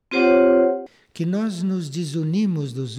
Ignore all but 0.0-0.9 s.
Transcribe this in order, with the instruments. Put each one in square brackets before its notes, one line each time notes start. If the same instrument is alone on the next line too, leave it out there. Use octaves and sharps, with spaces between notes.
[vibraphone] C4 F4 G4 C5 C#5 F#5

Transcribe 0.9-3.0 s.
que nós nos desunimos dos